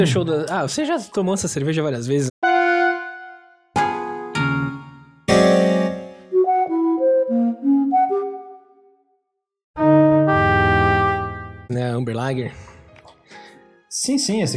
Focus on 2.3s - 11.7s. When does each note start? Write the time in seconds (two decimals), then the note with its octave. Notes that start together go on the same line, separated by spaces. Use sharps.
2.43 F4 F#5
3.76 F3 B3 G#4 G#5
4.35 D#2 A#2 C#3 A#4
5.28 F#3 G#3 C4 C#4 D5
6.32 F#4
6.46 F#5
6.68 E4
6.99 C5
7.29 A#3
7.62 C#4
7.92 F#5
8.09 G4
9.77 D3 D#4
10.28 E2 G#2 G4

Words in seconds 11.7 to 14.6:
né? A Amber Lager. Sim, sim, essa